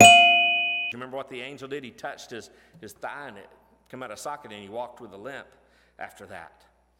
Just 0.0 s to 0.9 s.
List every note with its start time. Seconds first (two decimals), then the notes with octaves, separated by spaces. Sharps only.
0.01 F5 D#7 F#7